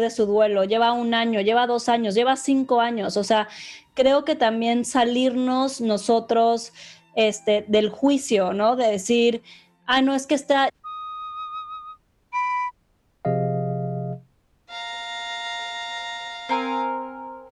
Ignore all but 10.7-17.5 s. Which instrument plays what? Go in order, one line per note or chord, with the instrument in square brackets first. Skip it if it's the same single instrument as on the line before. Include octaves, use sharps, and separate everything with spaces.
[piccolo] D#6
[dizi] B5 [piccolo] D7
[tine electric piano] C3 F3 G#4 D#5 F5
[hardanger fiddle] F5 A#5
[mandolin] C4 A#4 G#5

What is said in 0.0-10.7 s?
de su duelo, lleva un año, lleva dos años, lleva cinco años. O sea, creo que también salirnos nosotros este, del juicio, ¿no? De decir, ah, no, es que está,